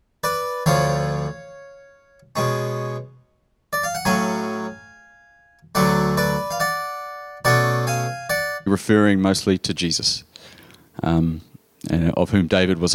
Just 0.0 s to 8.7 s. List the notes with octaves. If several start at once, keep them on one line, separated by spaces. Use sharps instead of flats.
B4 D5
D2 D3 F3 C#5 F5
B2 G#3 C#4
D5
F5
F#5
A2 F#3 C#4 F5 G#5
D2 D3 F#3 A3 D5 F#5
B4 D5
F5
D5 F#5
B2 A3 C#4 D5 F#5
F5 G#5
D5 F#5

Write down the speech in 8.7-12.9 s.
referring mostly to Jesus, um, of whom David was